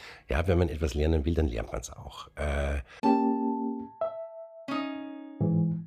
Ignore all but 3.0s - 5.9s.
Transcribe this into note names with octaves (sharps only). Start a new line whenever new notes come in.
A#3 C#4 G4 A5
E5
C#4 D#4
G#2 E3